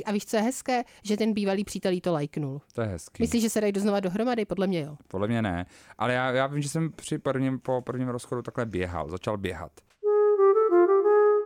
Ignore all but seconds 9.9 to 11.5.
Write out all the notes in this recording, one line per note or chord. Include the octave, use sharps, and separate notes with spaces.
G#4
G4
A4
F4
G4
G#4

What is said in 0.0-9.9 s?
a víš, co je hezké, že ten bývalý přítel jí to lajknul. To je hezký. Myslíš, že se dají doznova dohromady? Podle mě jo. Podle mě ne. Ale já, já vím, že jsem při prvním, po prvním rozchodu takhle běhal, začal běhat.